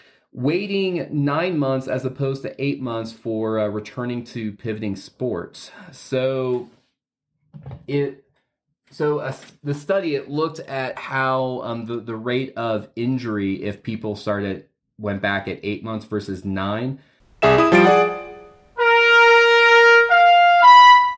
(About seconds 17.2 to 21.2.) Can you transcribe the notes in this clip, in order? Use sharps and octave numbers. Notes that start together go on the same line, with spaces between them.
C2 G#4 E5 E7
E4 D#6
F3 G3 F4 A6 D7
G#4 D5 F#5
A#4
F5
B5